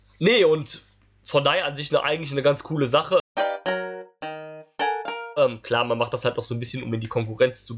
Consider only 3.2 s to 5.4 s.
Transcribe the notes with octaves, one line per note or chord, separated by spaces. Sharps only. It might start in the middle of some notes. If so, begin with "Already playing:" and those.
D#4 G4 B4 D5 F5
F#3 A#4
D#3
A4 A#4 F#5 G#5
A#4 F5